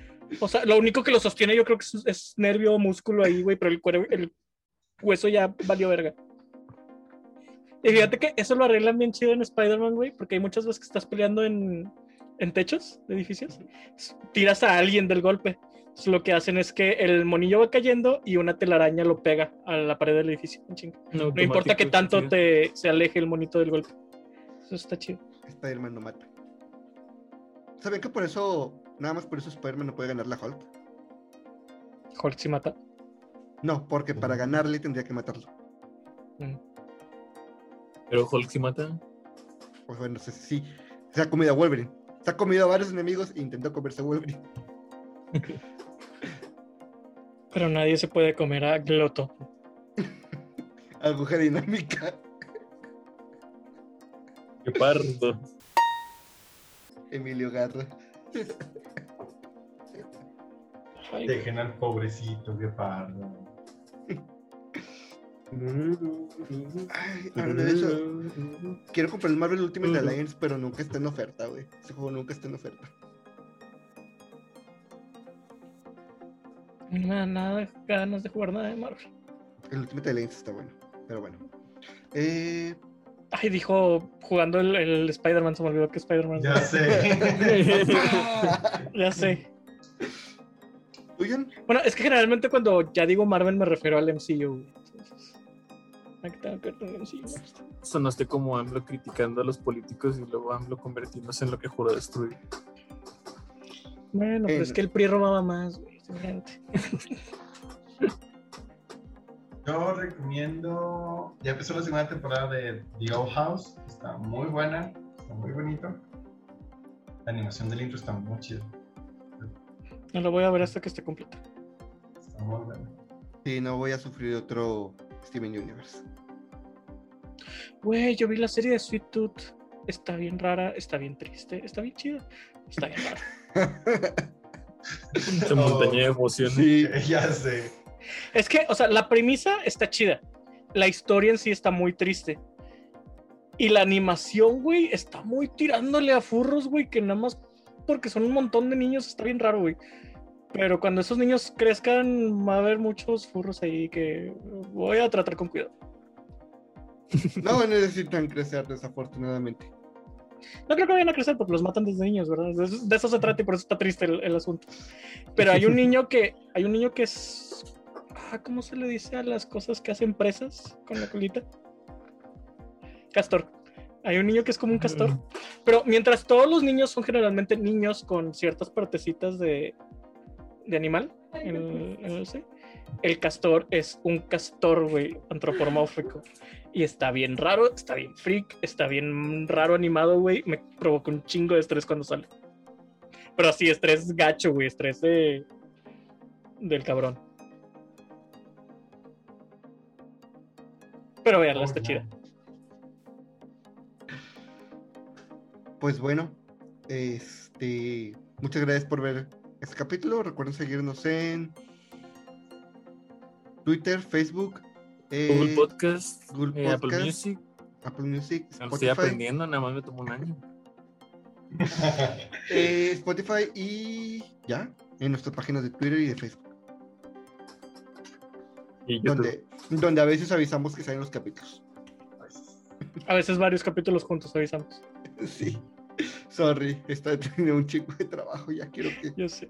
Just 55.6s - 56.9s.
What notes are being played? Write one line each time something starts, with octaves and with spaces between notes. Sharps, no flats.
A#5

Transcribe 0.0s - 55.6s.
O sea, lo único que lo sostiene yo creo que es, es nervio o músculo ahí, güey, pero el, cuero- el hueso ya valió verga. Y fíjate que eso lo arreglan bien chido en Spider-Man, güey, porque hay muchas veces que estás peleando en, en techos de edificios, tiras a alguien del golpe. Entonces, lo que hacen es que el monillo va cayendo y una telaraña lo pega a la pared del edificio. No importa que tanto te, se aleje el monito del golpe. Eso está chido. Spider-Man no mata. ¿Saben que por eso, nada más por eso Spider-Man no puede ganar la Hulk? Hulk sí mata. No, porque para ganarle tendría que matarlo. Mm. Pero Hulk sí mata. Pues bueno, sí. Se ha comido a Wolverine. Se ha comido a varios enemigos e intentó comerse a Wolverine. Pero nadie se puede comer a Gloto. Aguja dinámica. Qué pardo.